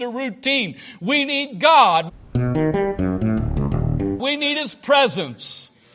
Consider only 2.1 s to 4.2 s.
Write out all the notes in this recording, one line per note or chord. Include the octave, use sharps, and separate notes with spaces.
B2
D#3
G3
F#2
A2
D1
C#2
D#1
G2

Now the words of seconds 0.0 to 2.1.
a routine. We need God.